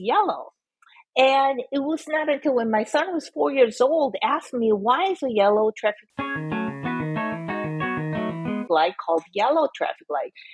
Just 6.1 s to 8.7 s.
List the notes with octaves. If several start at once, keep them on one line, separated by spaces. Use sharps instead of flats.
C#4 G#4 C#5
D#3
F#3 A3 C#4
C#3
E3 B3 F#4 B4
D#3
A3 D#4 A4 C#5
E3
G#3 D#4 F#4
D#3
F#3 B3 F#4 C#5
D#3
F#3 A3 D#4
E3
G#3 B3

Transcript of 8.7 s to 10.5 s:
light called yellow traffic light?